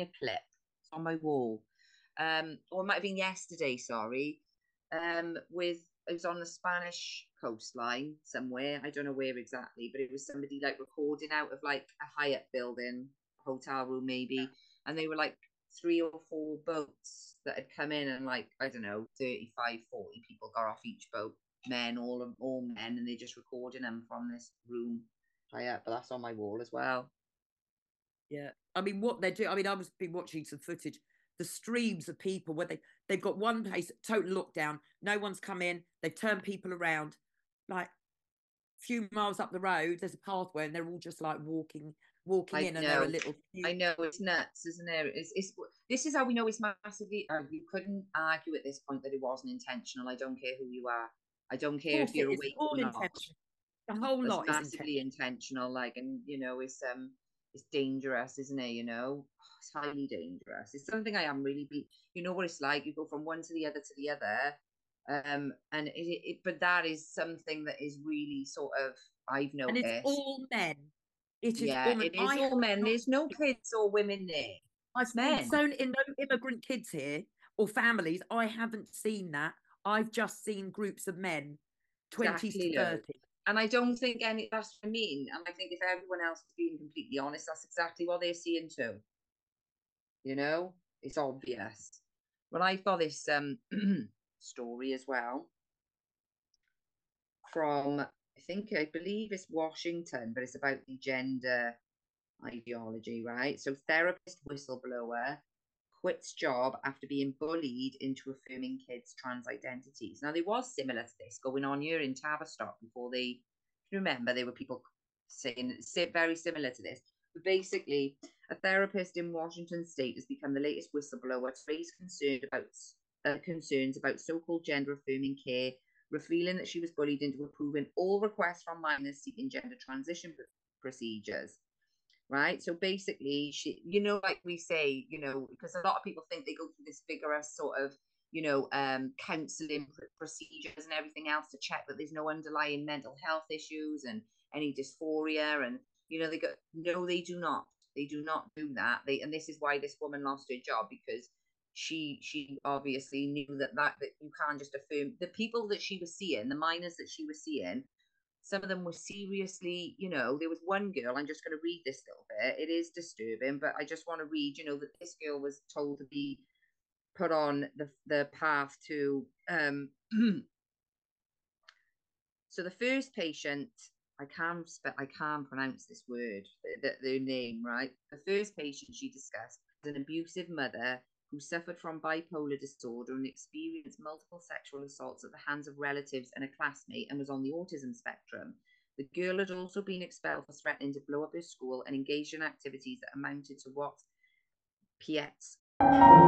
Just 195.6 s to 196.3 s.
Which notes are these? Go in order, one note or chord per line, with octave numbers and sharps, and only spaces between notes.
C#4 G5
A#5
F3